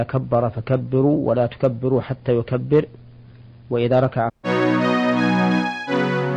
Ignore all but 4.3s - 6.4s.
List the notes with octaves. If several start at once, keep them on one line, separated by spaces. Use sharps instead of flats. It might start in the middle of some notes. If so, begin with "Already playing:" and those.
B2 F#3 B3 D#4 C#5
D#5
G#5
G#5
C#3 F#3 B3 B4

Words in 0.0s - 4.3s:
كبر فكبروا ولا تكبروا حتى يكبر وإذا ركع